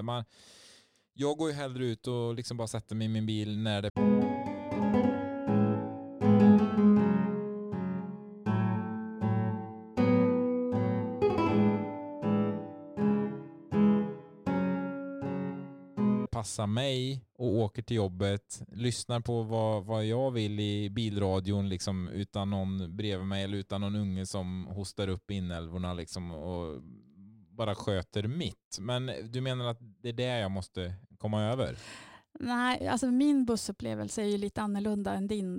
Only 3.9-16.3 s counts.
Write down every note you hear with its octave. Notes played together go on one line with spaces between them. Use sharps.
B2 G#3 B3
C#4
D4
B2 G#3 D4
C#4
B3
C#4
A2 E3 G#3
A2 E3 G#3 B3
G#3
A3
G#3
C#3 F#3
C#3 F#3
A2 F#3 A3
A2 F#3
A2 F#3 B3
A2 F#3
G#4
F#4
E4
A2 E3 G#3 D4
A2 E3 G#3
C#3 E3 G#3
C#3 E3 G#3
C#3 F#3 C#4
C#3 F#3
B2 G#3